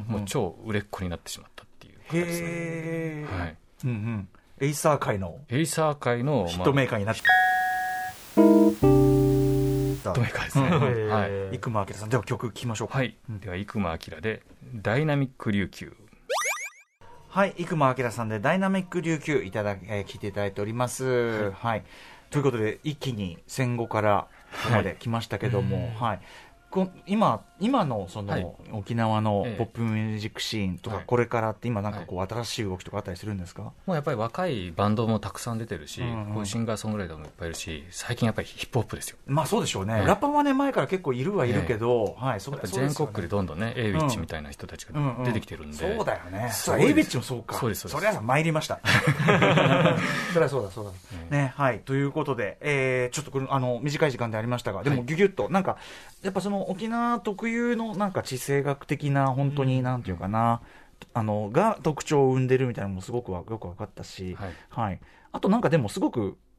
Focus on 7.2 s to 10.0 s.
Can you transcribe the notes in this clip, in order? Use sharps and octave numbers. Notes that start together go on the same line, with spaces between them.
F#5 G#6 A#6
G#3 D#4 E4 A#4
G1 C3 D4 G4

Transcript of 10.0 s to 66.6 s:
ヒットメーカーですね。うんはい。イクマあきらさん、では曲聴きましょうか。はい。では、イクマあきらで、ダイナミック琉球。はい、生間明さんでダイナミック琉球いただ、えー聞いていただいております。はい。ということで、一気に戦後からここまで来ましたけども、はい。こ今、今のその、はい沖縄のええポップミュージックシーンとか、はいこれからって今なんかこう、新しい動きとかあったりするんですか？もうやっぱり若いバンドもたくさん出てるし、うんうんシンガーソングライターもいっぱいいるし、最近やっぱりヒップホップですよ。まあそうでしょうね。はいラッパーはね、前から結構いるはいるけど、はい、そやっぱ全国区でどんどんね、エイウィッチみたいな人たちがうんうん出てきてるんで。そうだよね。すそう、エイビッチもそうか。そうですそうですそりゃ参りました。そりゃそうだ、そうだ。ね、はい。ということで、えー、ちょっとこれ、あの、短い時間でありましたが、でもギュギュッと、なんか、やっぱその沖縄特有のなんか地政学的な、本当に、なんていうかな、あの、が特徴を生んでるみたいなのもすごくわよく分かったし、はいはい。あとなんかでもすごく、